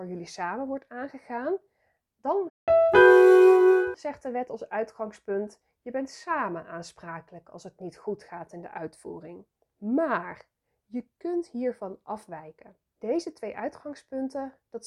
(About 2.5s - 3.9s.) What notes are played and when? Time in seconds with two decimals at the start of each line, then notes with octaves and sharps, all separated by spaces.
2.68 E5
2.93 F#4 G#4 B4 G6